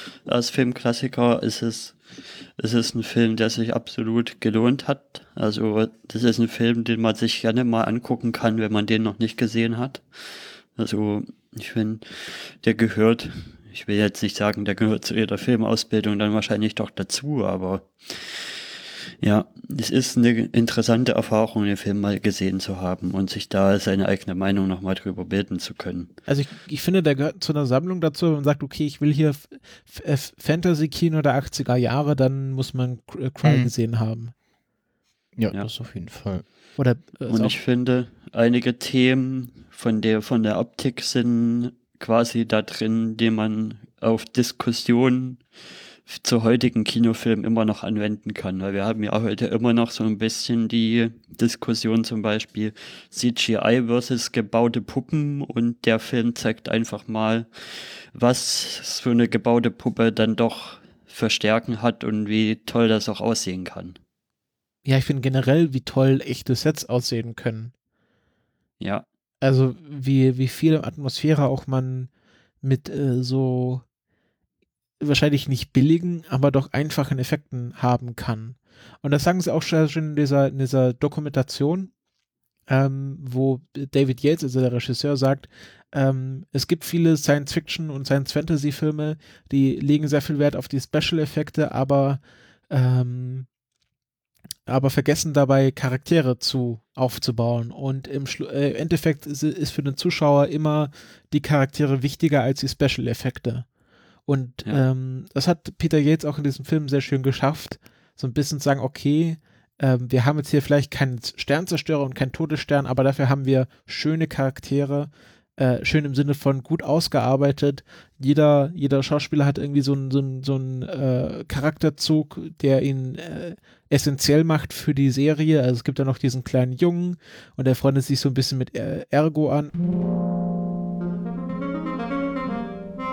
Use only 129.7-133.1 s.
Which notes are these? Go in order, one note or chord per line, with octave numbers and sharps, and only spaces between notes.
F3
G3
G#3
A#3
F3
G#3
A#3
C4
G#3 C4
C#4
D#4
C4
A#3
C#4
C#4
C4
G3 A#3
C4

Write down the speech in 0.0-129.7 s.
als Filmklassiker ist es, ist es ein Film, der sich absolut gelohnt hat. Also das ist ein Film, den man sich gerne mal angucken kann, wenn man den noch nicht gesehen hat. Also ich finde, der gehört, ich will jetzt nicht sagen, der gehört zu jeder Filmausbildung dann wahrscheinlich doch dazu, aber ja, es ist eine interessante Erfahrung, den Film mal gesehen zu haben und sich da seine eigene Meinung nochmal drüber bilden zu können. Also ich, ich finde, der gehört zu einer Sammlung dazu, wenn man sagt, okay, ich will hier Fantasy-Kino der 80er Jahre, dann muss man Cry hm. gesehen haben. Ja, ja, das auf jeden Fall. Oder, äh, und ich finde, einige Themen von der, von der Optik sind quasi da drin, die man auf Diskussionen zu heutigen Kinofilmen immer noch anwenden kann. Weil wir haben ja heute immer noch so ein bisschen die Diskussion zum Beispiel CGI versus gebaute Puppen und der Film zeigt einfach mal, was so eine gebaute Puppe dann doch für Stärken hat und wie toll das auch aussehen kann. Ja, ich finde generell, wie toll echte Sets aussehen können. Ja. Also wie, wie viel Atmosphäre auch man mit äh, so wahrscheinlich nicht billigen, aber doch einfachen Effekten haben kann. Und das sagen sie auch schon in dieser, in dieser Dokumentation, ähm, wo David Yates, also der Regisseur, sagt, ähm, es gibt viele Science-Fiction- und Science-Fantasy-Filme, die legen sehr viel Wert auf die Special-Effekte, aber ähm, aber vergessen dabei Charaktere zu aufzubauen und im Schlu äh, Endeffekt ist, ist, für den Zuschauer immer die Charaktere wichtiger als die Special-Effekte. Und ja. ähm, das hat Peter Yates auch in diesem Film sehr schön geschafft, so ein bisschen zu sagen, okay, ähm, wir haben jetzt hier vielleicht keinen Sternzerstörer und keinen Todesstern, aber dafür haben wir schöne Charaktere, äh, schön im Sinne von gut ausgearbeitet. Jeder, jeder Schauspieler hat irgendwie so einen so einen, so einen äh, Charakterzug, der ihn äh, essentiell macht für die Serie. Also es gibt da noch diesen kleinen Jungen und der freundet sich so ein bisschen mit Ergo an.